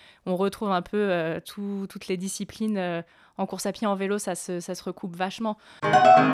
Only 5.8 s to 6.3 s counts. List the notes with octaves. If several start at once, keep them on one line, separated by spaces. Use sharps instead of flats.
D#3 G#3
F#5
E5
D#3 G#3 C4